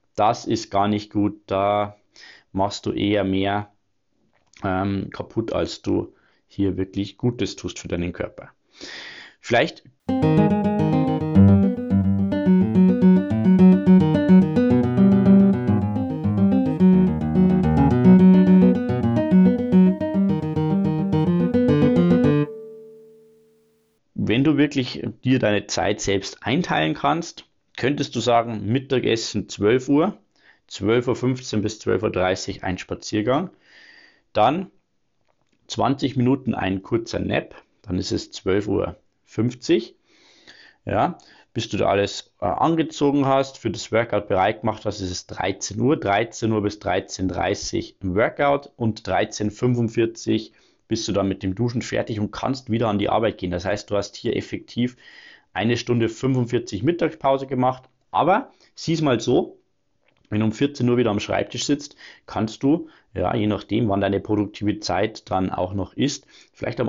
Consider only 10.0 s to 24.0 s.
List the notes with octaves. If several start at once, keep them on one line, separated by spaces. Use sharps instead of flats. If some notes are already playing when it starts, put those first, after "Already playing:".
C4
D#3
G#3
G#3
G#3
D#3
C4
D#3
D#3
G2
G3
B3
B3
G2
G2
G3
D4
F#3
A2
F#3
B3
F#3
D4
A2
F#3
F#3
D4
F#3
D#3
D4
F#3
D#3
B3
B2
B2
G3
B2
G3
B2
B2
G#2
G#2
C4
D#3
G#2
G3
C4
D#3
F#3
D#2
D#2
D#2
F#3
D#2
D#2
C#3
B2
F#3
F#3
D4
F#3
B3
B3
B2
A#2
D#4
F#3
B3
B3
F#3
D#4
D#4
G3
D#3
D#3
D#3
G3
D#3
G3
D#3
F3
B3
B3
D3
B3
F3
B3
D3